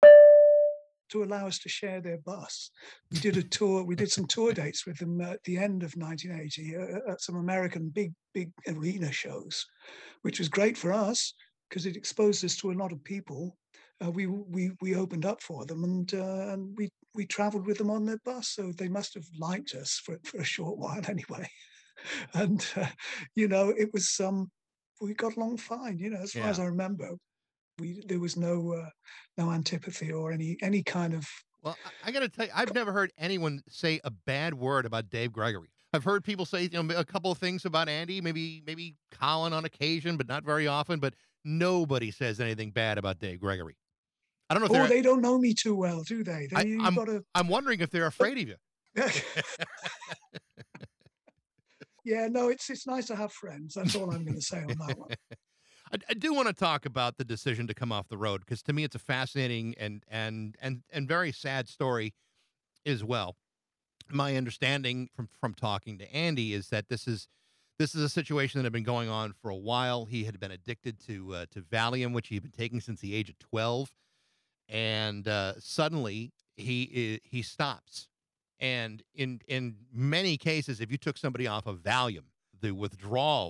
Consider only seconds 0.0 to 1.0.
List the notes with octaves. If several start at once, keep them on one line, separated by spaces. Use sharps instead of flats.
D5